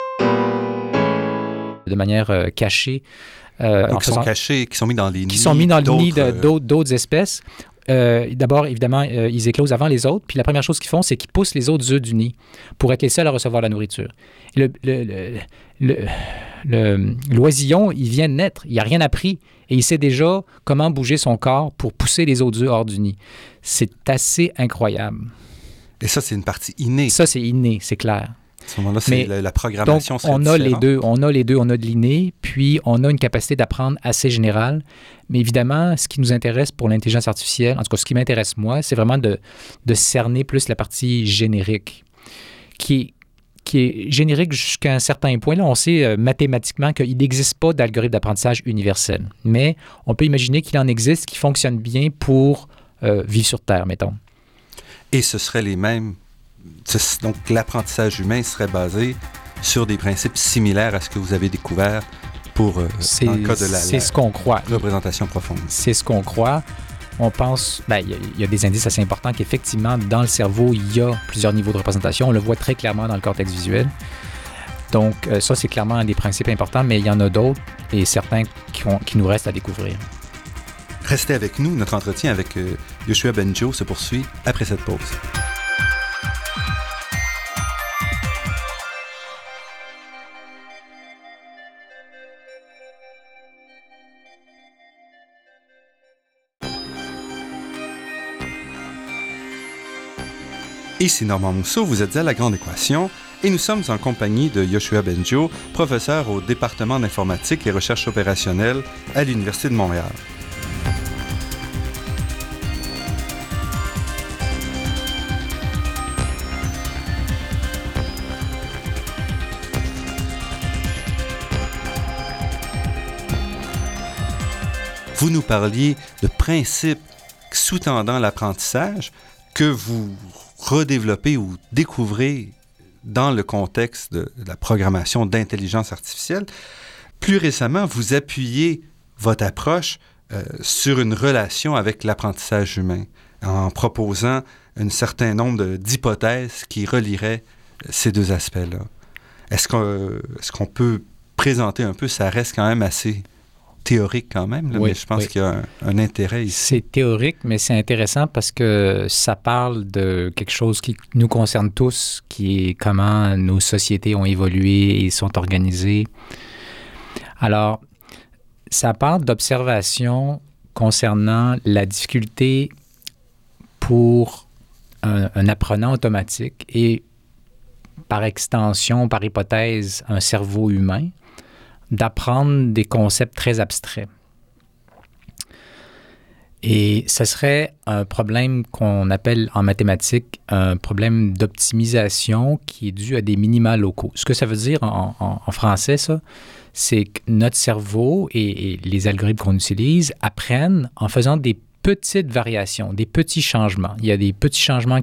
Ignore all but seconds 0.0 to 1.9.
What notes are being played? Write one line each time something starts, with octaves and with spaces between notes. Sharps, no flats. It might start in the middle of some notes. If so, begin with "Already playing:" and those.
Already playing: C5
A#2 G3 B3
A2 E3 G#3 C#4